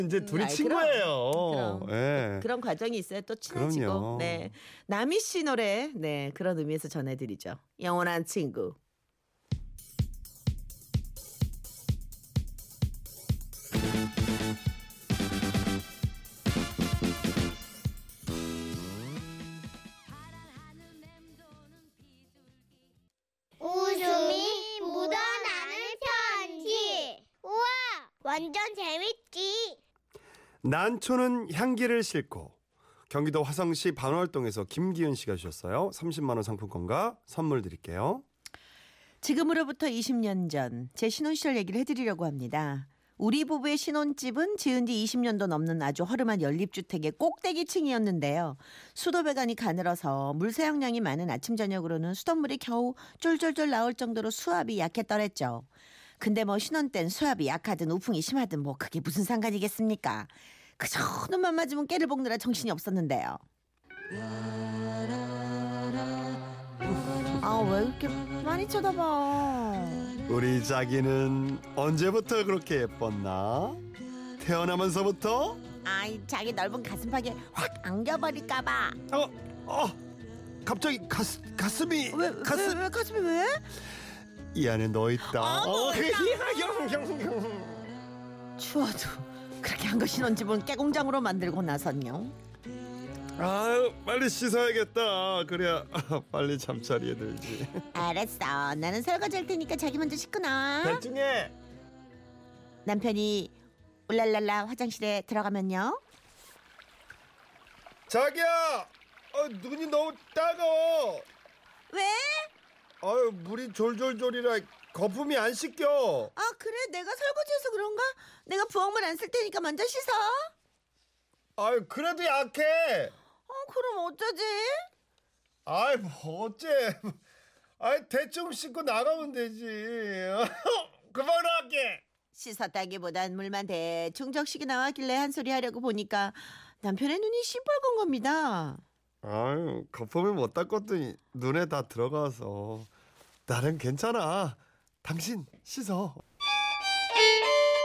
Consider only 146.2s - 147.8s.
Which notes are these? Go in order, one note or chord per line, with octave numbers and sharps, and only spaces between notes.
G#5 D6
G5
A4 A#4
D5 C6